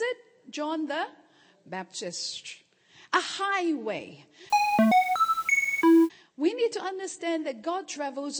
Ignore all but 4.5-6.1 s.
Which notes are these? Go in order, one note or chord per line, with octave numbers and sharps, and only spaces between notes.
G#5
A3
F#5
E6
C#7
E4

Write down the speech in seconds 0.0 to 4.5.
it? John the Baptist. A highway.